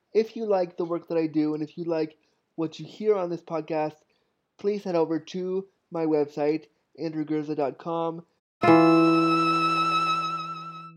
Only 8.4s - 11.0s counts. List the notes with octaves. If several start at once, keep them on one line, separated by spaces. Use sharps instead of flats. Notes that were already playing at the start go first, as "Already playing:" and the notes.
E3 F4 E6